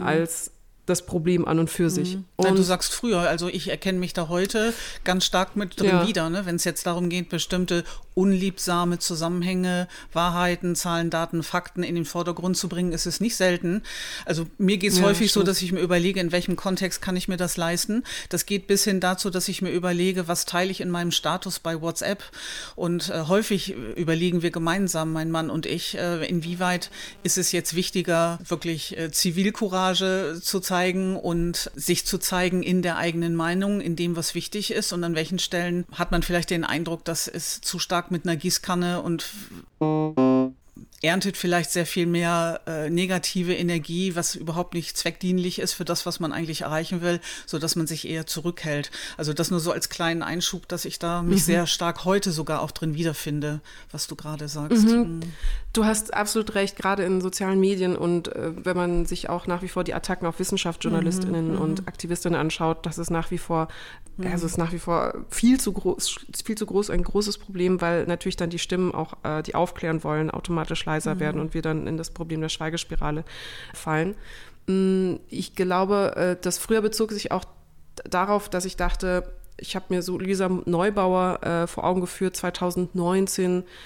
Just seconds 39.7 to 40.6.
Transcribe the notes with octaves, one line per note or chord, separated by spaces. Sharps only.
D#3
C3